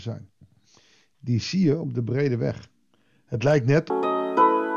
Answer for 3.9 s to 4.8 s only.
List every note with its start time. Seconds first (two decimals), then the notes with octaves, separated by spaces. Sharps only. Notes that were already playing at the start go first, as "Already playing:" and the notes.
Already playing: F#3 A3 C#4
4.03 D#5
4.37 A3 E4 B4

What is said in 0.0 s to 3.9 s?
zijn die zie je op de brede weg. Het lijkt net